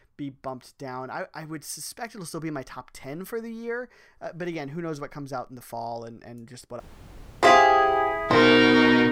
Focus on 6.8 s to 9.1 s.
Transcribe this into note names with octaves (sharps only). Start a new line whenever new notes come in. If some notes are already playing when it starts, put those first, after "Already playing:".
E4 G4 G#4 C5 F5
B2 D#4 A#4 C5